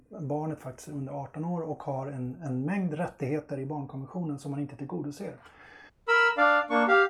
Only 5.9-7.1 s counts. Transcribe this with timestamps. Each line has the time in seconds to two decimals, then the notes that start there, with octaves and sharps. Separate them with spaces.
6.08 A#4 B5 E6
6.37 D4 D5 F5
6.70 A#3 D4 C#6
6.88 G4 F5